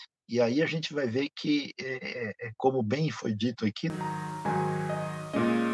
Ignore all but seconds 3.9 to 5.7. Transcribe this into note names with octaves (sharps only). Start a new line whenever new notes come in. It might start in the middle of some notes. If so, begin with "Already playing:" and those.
Already playing: G#2 D#3 F#3 D#4
A#5
G#2 D#3 F#3 D#4 G#5
D#5
A#2 G#3 C#4 D#5